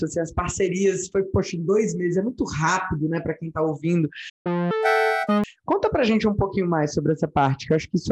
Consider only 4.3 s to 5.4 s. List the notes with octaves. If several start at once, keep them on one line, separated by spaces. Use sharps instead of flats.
F3
A4
E5 F#5 G5
G#3 D#5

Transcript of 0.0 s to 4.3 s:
Assim, as parcerias, foi, poxa, em dois meses, é muito rápido, né, para quem está ouvindo.